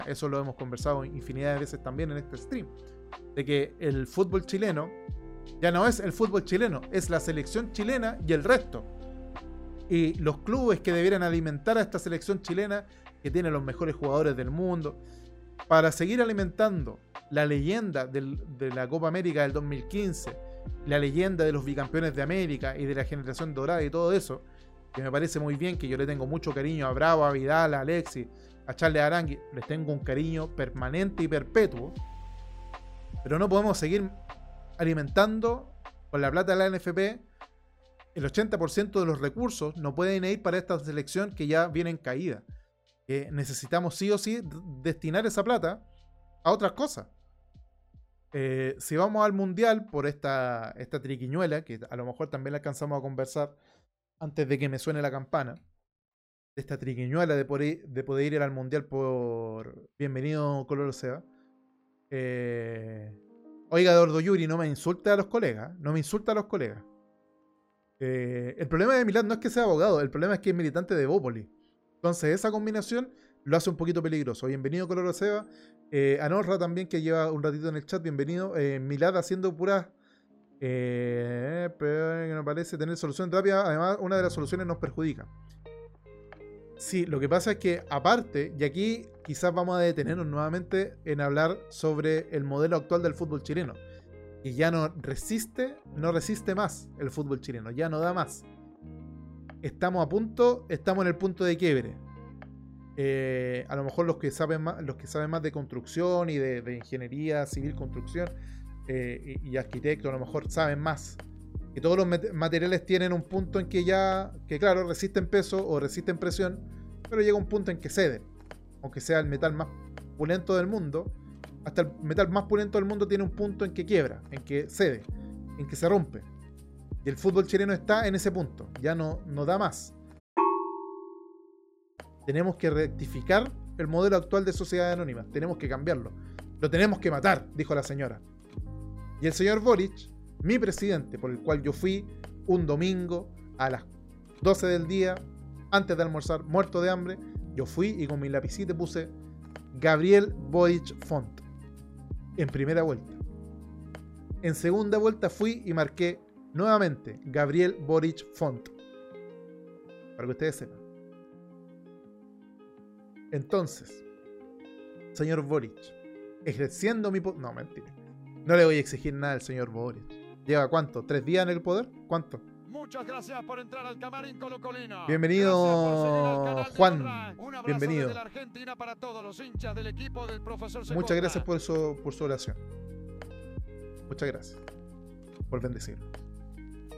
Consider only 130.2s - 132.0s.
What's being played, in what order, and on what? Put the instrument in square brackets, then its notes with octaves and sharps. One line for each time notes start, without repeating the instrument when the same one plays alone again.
[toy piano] E4 F4 G4 A5 A#5 C#6